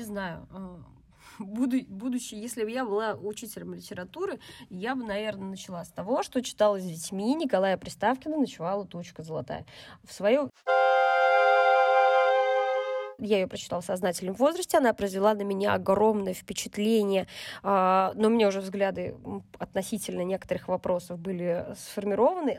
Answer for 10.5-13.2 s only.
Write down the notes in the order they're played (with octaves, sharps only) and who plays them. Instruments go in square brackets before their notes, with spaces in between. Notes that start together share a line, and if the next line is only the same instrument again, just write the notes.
[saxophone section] G#4 C5 [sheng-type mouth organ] F5 [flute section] G5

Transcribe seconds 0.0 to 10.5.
знаю, э, буду, будучи, если бы я была учителем литературы, я бы, наверное, начала с того, что читала с детьми Николая Приставкина «Ночевала тучка золотая». В свое,